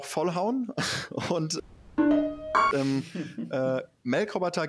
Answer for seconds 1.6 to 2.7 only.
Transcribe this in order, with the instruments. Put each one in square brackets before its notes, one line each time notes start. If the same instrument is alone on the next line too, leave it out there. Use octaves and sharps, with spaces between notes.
[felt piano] D4
D#5
[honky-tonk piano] C#6 F6